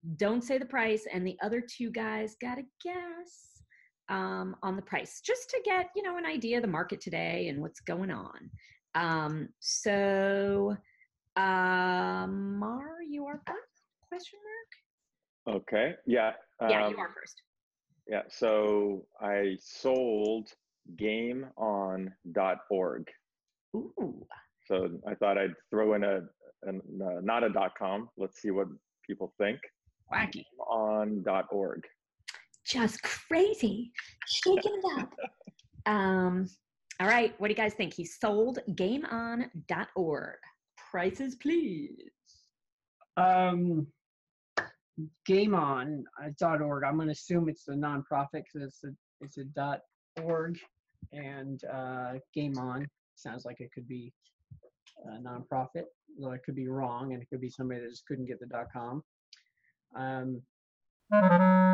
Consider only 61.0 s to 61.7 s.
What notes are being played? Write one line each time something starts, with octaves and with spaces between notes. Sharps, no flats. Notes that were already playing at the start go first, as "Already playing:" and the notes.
G#3
F#3
F3
F#3